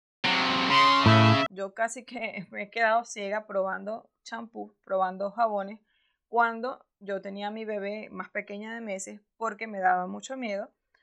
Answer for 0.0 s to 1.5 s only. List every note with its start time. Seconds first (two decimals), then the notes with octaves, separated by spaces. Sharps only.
0.25 C3 F#3
0.70 C#3 C6
1.06 A2 E5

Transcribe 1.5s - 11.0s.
Yo casi que me he quedado ciega probando champú, probando jabones, cuando yo tenía mi bebé más pequeña de meses, porque me daba mucho miedo,